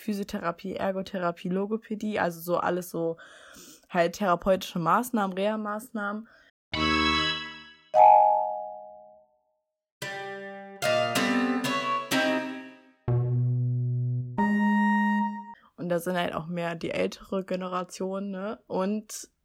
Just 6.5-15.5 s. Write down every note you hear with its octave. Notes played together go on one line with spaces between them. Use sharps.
D#2 D#4 B5 C#6 E6 G#6
D#5 F#5 G#5 A5
G3
A#2 D#5 F5
G3 B3 C4 A4
B3 E4 C#5
C4 D#4 E4 G4
B2
G#3 A#5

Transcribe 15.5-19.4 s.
Und da sind halt auch mehr die ältere Generation, ne? Und